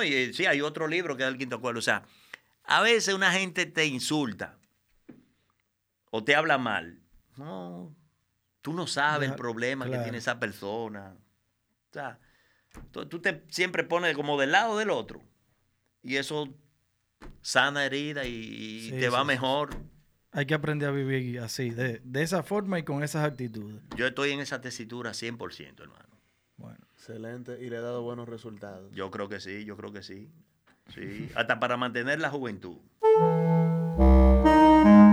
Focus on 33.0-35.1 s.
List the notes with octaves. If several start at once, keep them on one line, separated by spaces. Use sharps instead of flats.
A4
E3
C2
D#4
G#3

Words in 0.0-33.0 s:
y sí, hay otro libro que es el quinto acuerdo. O sea, a veces una gente te insulta o te habla mal. No, tú no sabes el problema que tiene esa persona. O sea, tú, tú te siempre pones como del lado del otro. Y eso sana herida y, y Sí, te va sí, sí. mejor. Hay que aprender a vivir así, de, de esa forma y con esas actitudes. Yo estoy en esa tesitura 100%, hermano. Bueno, Excelente. Y le ha dado buenos resultados. Yo creo que sí, yo creo que sí. Sí, hasta para mantener la juventud.